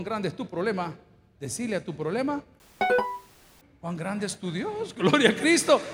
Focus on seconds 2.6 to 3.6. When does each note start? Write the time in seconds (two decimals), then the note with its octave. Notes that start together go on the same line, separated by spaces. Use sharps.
2.81 F#5
2.90 B4
2.98 B5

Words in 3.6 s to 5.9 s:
cuán grande es tu Dios. Gloria a Cristo.